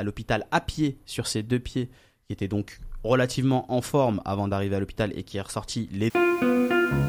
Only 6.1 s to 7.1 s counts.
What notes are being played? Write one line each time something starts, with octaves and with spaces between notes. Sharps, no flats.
F4
B3
F4
C#2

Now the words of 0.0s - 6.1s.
l'hôpital à pied sur ses deux pieds, qui était donc relativement en forme avant d'arriver à l'hôpital et qui est ressorti les